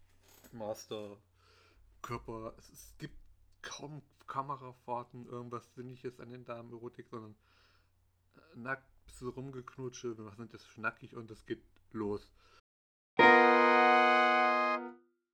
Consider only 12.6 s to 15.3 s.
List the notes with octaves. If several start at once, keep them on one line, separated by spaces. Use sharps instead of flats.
B3 F4 A#4 D#5 F#5 G#5 C6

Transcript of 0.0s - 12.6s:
Master, Körper. Es, es gibt kaum Kamerafahrten, irgendwas Sinnliches an den Damen Erotik, sondern äh, nackt bisschen rumgeknutsche, wir machen das schnackig und es geht los.